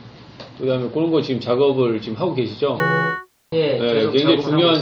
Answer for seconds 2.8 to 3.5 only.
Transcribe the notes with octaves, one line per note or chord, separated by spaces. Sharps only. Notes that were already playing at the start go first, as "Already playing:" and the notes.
Already playing: C#2 C#3 E3 F#4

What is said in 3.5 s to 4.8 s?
예, 계속 굉장히 중요한.